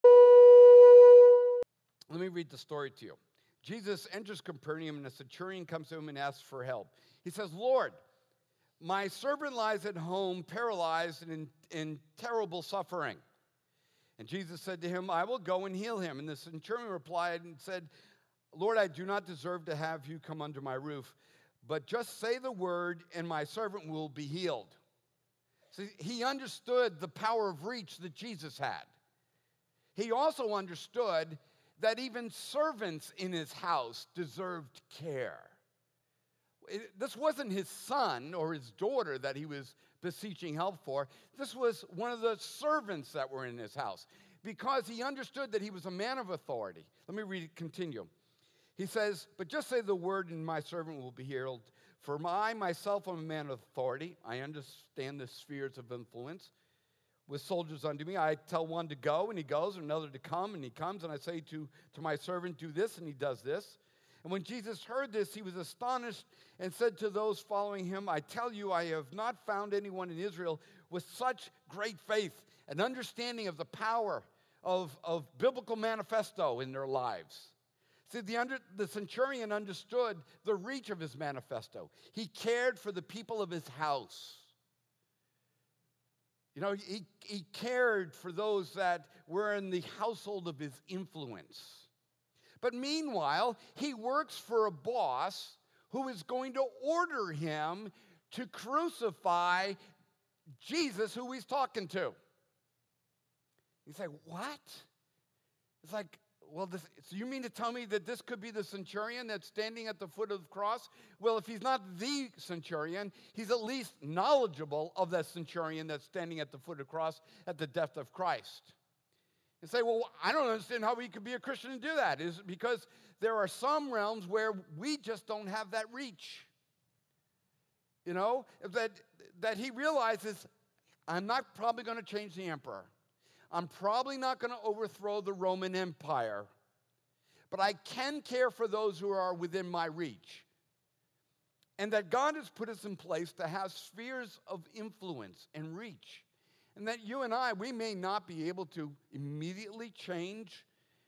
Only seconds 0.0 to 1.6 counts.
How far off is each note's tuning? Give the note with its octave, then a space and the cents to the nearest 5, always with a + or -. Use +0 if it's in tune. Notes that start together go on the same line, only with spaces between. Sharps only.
B4 -20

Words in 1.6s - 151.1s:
Let me read the story to you. Jesus enters Capernaum and a centurion comes to him and asks for help. He says, Lord, my servant lies at home, paralyzed and in, in terrible suffering. And Jesus said to him, I will go and heal him. And the centurion replied and said, Lord, I do not deserve to have you come under my roof, but just say the word, and my servant will be healed. See, he understood the power of reach that Jesus had. He also understood that even servants in his house deserved care this wasn't his son or his daughter that he was beseeching help for. This was one of the servants that were in his house because he understood that he was a man of authority. Let me read it, continue. He says, But just say the word, and my servant will be healed. For I myself am a man of authority. I understand the spheres of influence with soldiers under me. I tell one to go, and he goes, and another to come, and he comes. And I say to, to my servant, Do this, and he does this. And when Jesus heard this, he was astonished and said to those following him, I tell you, I have not found anyone in Israel with such great faith and understanding of the power of, of biblical manifesto in their lives. See, the, under, the centurion understood the reach of his manifesto. He cared for the people of his house. You know, he, he cared for those that were in the household of his influence. But meanwhile, he works for a boss who is going to order him to crucify Jesus, who he's talking to. You say, What? It's like, well, this, so you mean to tell me that this could be the centurion that's standing at the foot of the cross? Well, if he's not the centurion, he's at least knowledgeable of that centurion that's standing at the foot of the cross at the death of Christ and say, well, I don't understand how we could be a Christian and do that. Is because there are some realms where we just don't have that reach. You know, that, that he realizes I'm not probably going to change the emperor. I'm probably not going to overthrow the Roman Empire. But I can care for those who are within my reach. And that God has put us in place to have spheres of influence and reach. And that you and I, we may not be able to immediately change